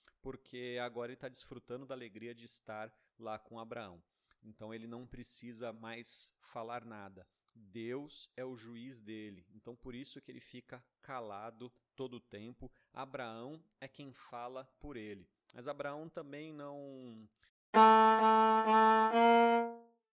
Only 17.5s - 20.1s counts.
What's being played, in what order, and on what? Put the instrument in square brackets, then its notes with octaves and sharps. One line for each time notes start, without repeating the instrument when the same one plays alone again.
[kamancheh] A3
A3
A3
A#3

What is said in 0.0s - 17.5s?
porque agora ele está desfrutando da alegria de estar lá com Abraão. Então ele não precisa mais falar nada. Deus é o juiz dele. Então por isso que ele fica calado todo o tempo. Abraão é quem fala por ele. Mas Abraão também não